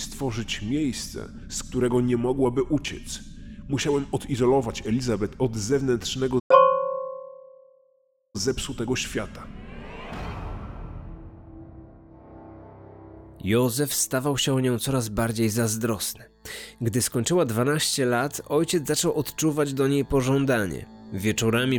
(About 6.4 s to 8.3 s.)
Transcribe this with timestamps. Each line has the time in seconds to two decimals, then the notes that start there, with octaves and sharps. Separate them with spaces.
6.50 C5 C#5 A5 A#5 C6 C#6